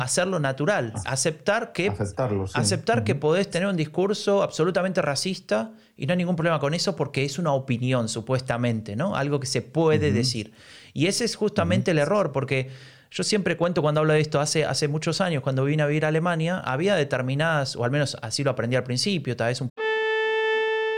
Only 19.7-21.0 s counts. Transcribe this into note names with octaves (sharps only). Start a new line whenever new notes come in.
A4